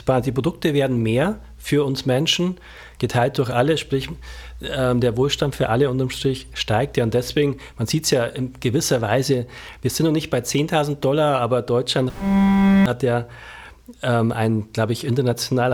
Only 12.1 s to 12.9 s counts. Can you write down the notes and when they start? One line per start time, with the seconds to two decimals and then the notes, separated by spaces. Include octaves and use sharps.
12.20 G3